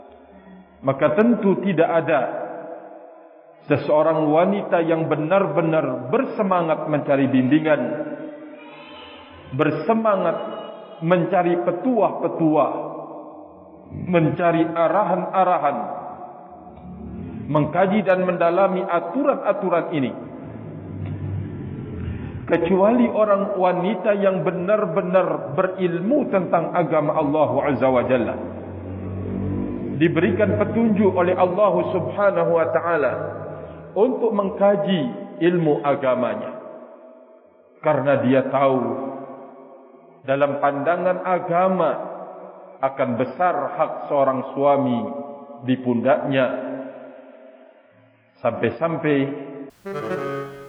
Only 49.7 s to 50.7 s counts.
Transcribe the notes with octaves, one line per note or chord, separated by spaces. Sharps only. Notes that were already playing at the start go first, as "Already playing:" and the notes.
G3
D3
A2
F#3
C#3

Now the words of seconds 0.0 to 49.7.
Maka tentu tidak ada seseorang wanita yang benar-benar bersemangat mencari bimbingan bersemangat mencari petuah-petuah mencari arahan-arahan mengkaji dan mendalami aturan-aturan ini kecuali orang wanita yang benar-benar berilmu tentang agama Allah Azza wa Jalla. Diberikan petunjuk oleh Allah Subhanahu wa taala untuk mengkaji ilmu agamanya. Karena dia tahu dalam pandangan agama akan besar hak seorang suami di pundaknya. Sampai-sampai